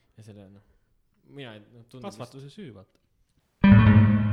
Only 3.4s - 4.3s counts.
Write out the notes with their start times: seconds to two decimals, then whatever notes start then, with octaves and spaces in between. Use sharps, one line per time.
3.64 G3
3.71 A2
3.79 A3
3.86 G#2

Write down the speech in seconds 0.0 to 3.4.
ja selle noh, mina ei noh, tundub, kasvatuse süü, vaata.